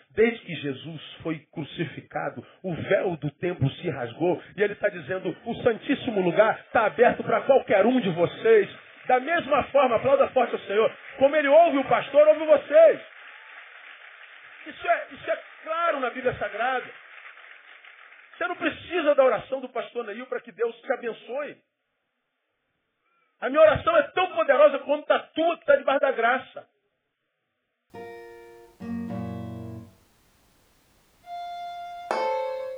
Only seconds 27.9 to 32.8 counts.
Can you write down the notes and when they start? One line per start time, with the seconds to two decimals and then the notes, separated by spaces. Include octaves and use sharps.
27.94 F4 A#4
28.80 F#2 A#3
29.08 F#2 A#2 E4
31.26 F5
32.11 A4 C5 C#5